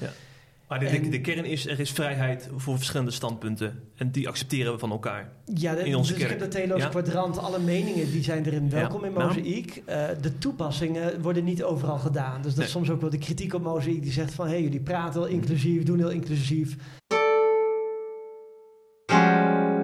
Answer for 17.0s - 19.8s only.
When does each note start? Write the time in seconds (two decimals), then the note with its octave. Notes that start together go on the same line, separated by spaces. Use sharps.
17.11 A4 D5
19.09 F3 G3 G#3 C#4 F4 F#4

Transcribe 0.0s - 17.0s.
Ja. Maar de, en, de, de, kern is, er is vrijheid voor verschillende standpunten. En die accepteren we van elkaar ja, de, in onze dus kerk. ik heb dat ja? kwadrant, alle meningen die zijn erin welkom in Mozaïek. Uh, de toepassingen worden niet overal gedaan. Dus dat is soms ook wel de kritiek op Mozaïek. Die zegt van, hé, hey, jullie praten heel inclusief, doen heel inclusief.